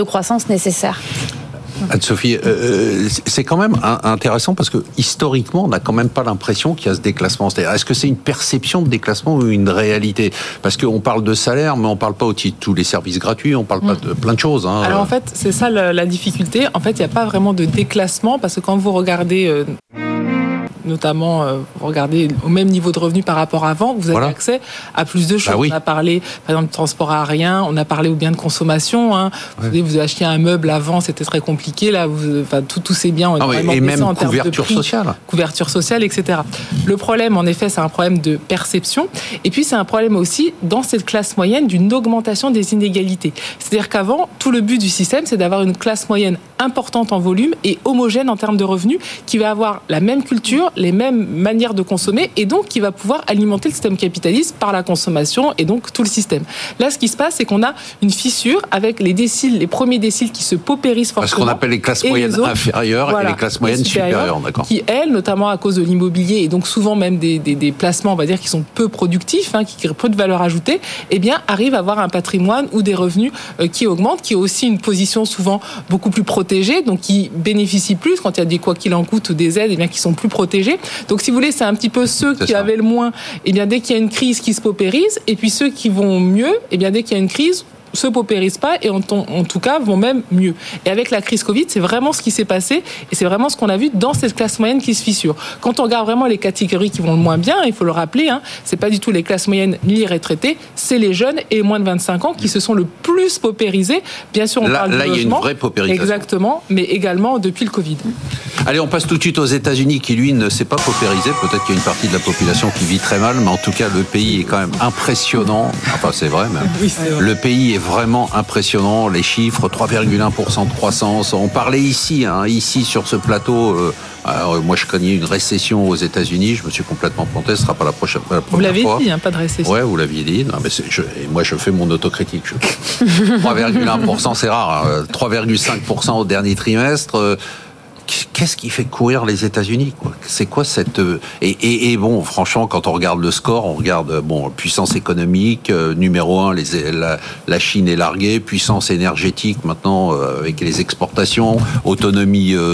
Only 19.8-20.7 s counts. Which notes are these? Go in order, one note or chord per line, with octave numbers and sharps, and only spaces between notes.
A#2 F3 A#3 D#4
C4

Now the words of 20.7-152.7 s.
notamment, vous regardez au même niveau de revenu par rapport à avant, vous avez accès à plus de bah choses. On a parlé, par exemple, de transport aérien, on a parlé aux biens de consommation. Hein. Vous, vous achetiez un meuble avant, c'était très compliqué. Là, vous, tous ces biens ont ah et même couverture sociale, couverture sociale, etc. Le problème, en effet, c'est un problème de perception, et puis c'est un problème aussi dans cette classe moyenne d'une augmentation des inégalités. C'est-à-dire qu'avant, tout le but du système, c'est d'avoir une classe moyenne importante en volume et homogène en termes de revenus, qui va avoir la même culture, les mêmes manières de consommer, et donc qui va pouvoir alimenter le système capitaliste par la consommation et donc tout le système. Là, ce qui se passe, c'est qu'on a une fissure avec les déciles, les premiers déciles qui se paupérisent fortement. Ce qu'on appelle les classes moyennes inférieures et les classes moyennes supérieures, d'accord. Qui, elles, notamment à cause de l'immobilier et donc souvent même des, des, placements, on va dire, qui sont peu productifs, hein, qui créent peu de valeur ajoutée, eh bien, arrivent à avoir un patrimoine ou des revenus euh, qui augmentent, qui ont aussi une position souvent beaucoup plus protégée, donc qui bénéficient plus quand il y a des quoi qu'il en coûte ou des aides, eh bien, qui sont plus protégés. Donc, si vous voulez, c'est un petit peu ceux qui avaient le moins, eh bien, dès qu'il y a une crise qui se paupérise, et puis ceux qui vont mieux, eh bien, dès qu'il y a une crise, se paupérisent pas et en, en, tout cas vont même mieux. Et avec la crise Covid, c'est vraiment ce qui s'est passé et c'est vraiment ce qu'on a vu dans cette classe moyenne qui se fissure. Quand on regarde vraiment les catégories qui vont le moins bien, il faut le rappeler, hein, c'est pas du tout les classes moyennes ni les retraités, c'est les jeunes et moins de 25 ans qui se sont le plus paupérisés. Bien sûr, on là, parle là, il y a une vraie paupérisation. Exactement, mais également depuis le Covid. Allez, on passe tout de suite aux États-Unis qui, lui, ne s'est pas paupérisé. Peut-être qu'il y a une partie de la population qui vit très mal, mais en tout cas, le pays est quand même impressionnant. Enfin, c'est vrai, même. Oui, vrai. Le pays est vraiment impressionnant les chiffres, 3,1% de croissance. On parlait ici, hein, ici sur ce plateau. Euh, moi, je craignais une récession aux États-Unis. Je me suis complètement planté. Ce sera pas la prochaine. La vous l'avez dit, hein, pas de récession. Ouais, vous l'aviez dit. Non, mais je, et moi, je fais mon autocritique. 3,1%, c'est rare. 3,5% hein. au dernier trimestre qu'est-ce qui fait courir les États-Unis C'est quoi cette euh, et, bon, franchement, quand on regarde le score, on regarde euh, bon puissance économique euh, numéro un, la, Chine est larguée, puissance énergétique maintenant avec les exportations, autonomie